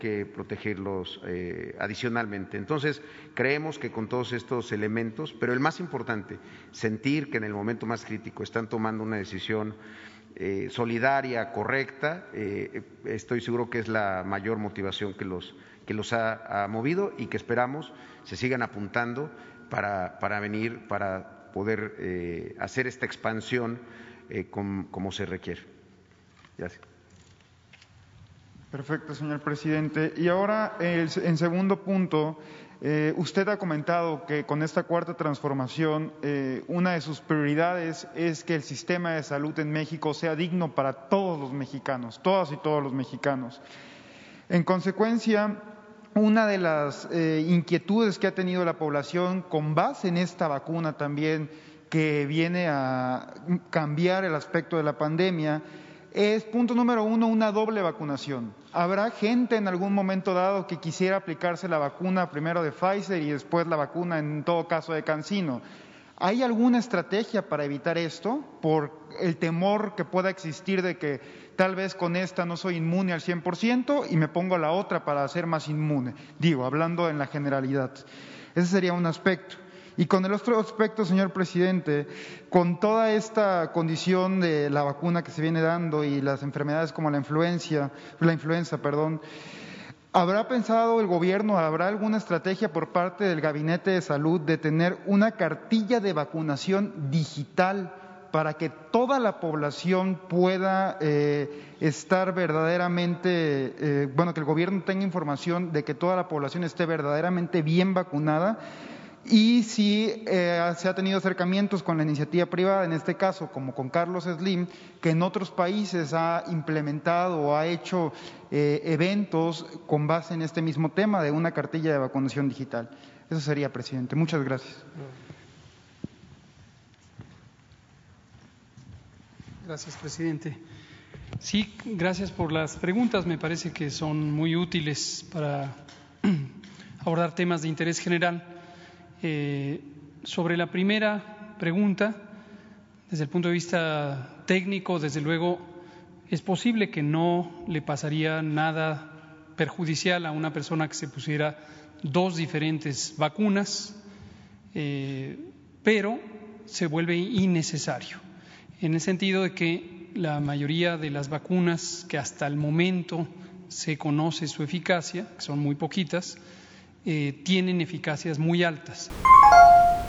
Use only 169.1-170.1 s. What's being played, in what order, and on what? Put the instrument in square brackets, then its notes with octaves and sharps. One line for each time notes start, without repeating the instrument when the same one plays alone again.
[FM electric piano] C6
C#6
G#5
F5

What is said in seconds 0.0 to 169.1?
que protegerlos eh, adicionalmente. Entonces, creemos que con todos estos elementos, pero el más importante, sentir que en el momento más crítico están tomando una decisión eh, solidaria, correcta, estoy seguro que es la mayor motivación que los, que los ha, movido y que esperamos se sigan apuntando para, para venir, para poder eh, hacer esta expansión eh, como se requiere. Gracias. Perfecto, señor presidente. Y ahora, en segundo punto, eh, usted ha comentado que con esta cuarta transformación, una de sus prioridades es que el sistema de salud en México sea digno para todos los mexicanos, todas y todos los mexicanos. En consecuencia, una de las eh, inquietudes que ha tenido la población con base en esta vacuna también que viene a cambiar el aspecto de la pandemia es, punto número uno, una doble vacunación. Habrá gente en algún momento dado que quisiera aplicarse la vacuna primero de Pfizer y después la vacuna en todo caso de Cancino. ¿Hay alguna estrategia para evitar esto? Por el temor que pueda existir de que tal vez con esta no soy inmune al 100% y me pongo la otra para ser más inmune. Digo, hablando en la generalidad. Ese sería un aspecto. Y con el otro aspecto, señor presidente, con toda esta condición de la vacuna que se viene dando y las enfermedades como la influencia, la influenza, perdón, ¿Habrá pensado el gobierno, habrá alguna estrategia por parte del Gabinete de Salud de tener una cartilla de vacunación digital para que toda la población pueda eh, estar verdaderamente, eh, bueno, que el gobierno tenga información de que toda la población esté verdaderamente bien vacunada y si eh, se ha tenido acercamientos con la iniciativa privada, en este caso como con Carlos Slim, que en otros países ha implementado o ha hecho eh, eventos con base en este mismo tema de una cartilla de vacunación digital. Eso sería, presidente. Muchas gracias. Gracias, presidente. Sí, gracias por las preguntas. Me parece que son muy útiles para abordar temas de interés general. Eh, sobre la primera pregunta, desde el punto de vista técnico, desde luego, es posible que no le pasaría nada perjudicial a una persona que se pusiera dos diferentes vacunas, eh, pero se vuelve innecesario, en el sentido de que la mayoría de las vacunas que hasta el momento se conoce su eficacia, que son muy poquitas, eh, tienen eficacias muy altas.